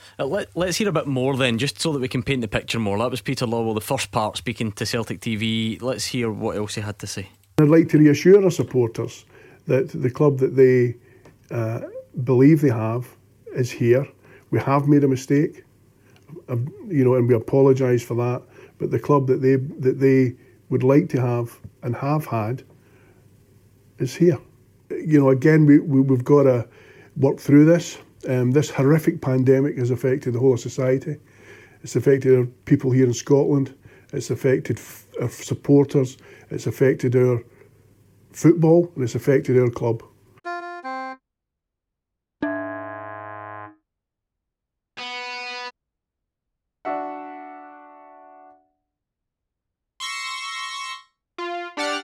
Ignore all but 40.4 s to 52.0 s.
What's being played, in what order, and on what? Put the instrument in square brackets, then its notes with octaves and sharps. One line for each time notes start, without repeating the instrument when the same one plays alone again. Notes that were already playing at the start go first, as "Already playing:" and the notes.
[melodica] F4
F4
C4
[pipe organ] G#2 [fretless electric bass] D4 [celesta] E5 G#6
[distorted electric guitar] B3
[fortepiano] D4 F#4 E5 F#5
[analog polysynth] C6 C#6 E6 A#6
F4
D4 G4 D5 F#5 F6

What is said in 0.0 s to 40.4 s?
Uh, let, us hear a bit more then, just so that we can paint the picture more. That was Peter Lawwell, the first part, speaking to Celtic TV. Let's hear what else he had to say. I'd like to reassure our supporters that the club that they uh, believe they have is here. We have made a mistake, you know, and we apologise for that. But the club that they that they would like to have and have had is here. You know, again, we, we have got to work through this. Um, this horrific pandemic has affected the whole of society. It's affected our people here in Scotland. It's affected our supporters. It's affected our football and it's affected our club.